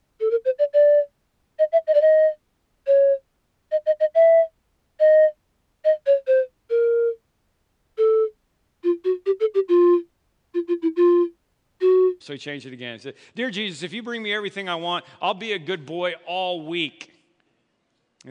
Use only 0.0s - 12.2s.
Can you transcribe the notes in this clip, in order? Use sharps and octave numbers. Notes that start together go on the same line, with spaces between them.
A4
A#4
C5
D5
D5
D#5
E5
D#5
D5
D#5
C#5
D#5
D#5
D#5
E5
D#5
D#5
C#5
C5
A#4
A4
F4
F#4
G4
A4
G4
F4
F4
F4
E4
F4
F#4